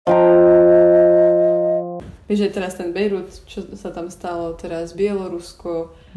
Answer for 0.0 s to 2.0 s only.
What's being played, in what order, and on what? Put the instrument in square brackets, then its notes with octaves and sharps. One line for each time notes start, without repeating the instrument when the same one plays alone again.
[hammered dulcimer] F3 G5 A#5 [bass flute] D#5